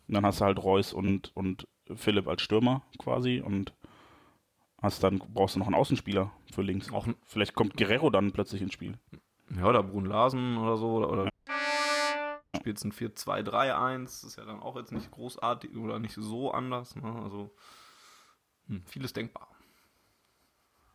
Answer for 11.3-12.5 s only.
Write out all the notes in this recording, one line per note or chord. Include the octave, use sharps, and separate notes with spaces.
C#4 D4